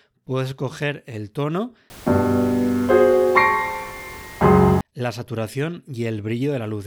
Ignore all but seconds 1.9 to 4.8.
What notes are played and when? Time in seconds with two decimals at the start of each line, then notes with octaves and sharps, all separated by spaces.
2.06 G2 B2
2.89 F#4 G#4 C5
3.35 A5 C6 C#6 A#6 C7 D7
4.41 C#2 F#2 G#4 C6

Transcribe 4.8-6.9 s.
la saturación y el brillo de la luz.